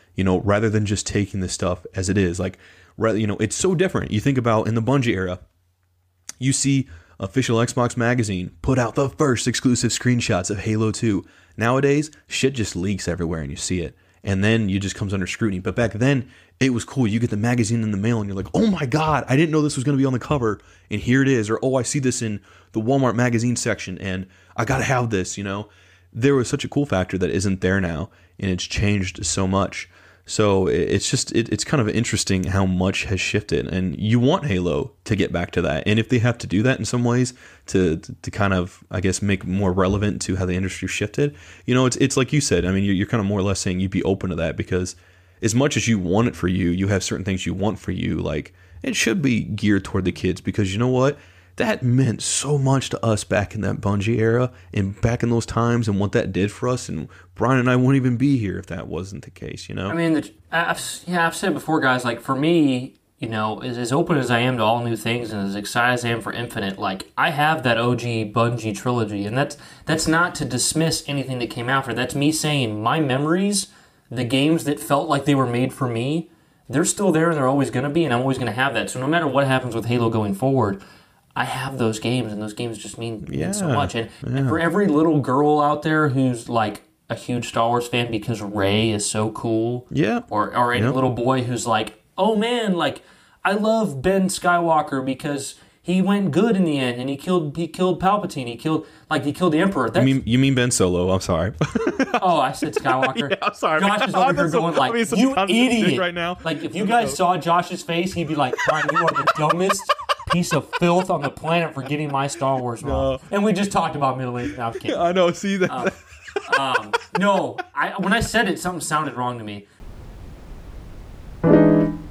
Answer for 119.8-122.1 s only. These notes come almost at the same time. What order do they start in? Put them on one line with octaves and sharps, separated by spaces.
E3 D4 G#3 D#4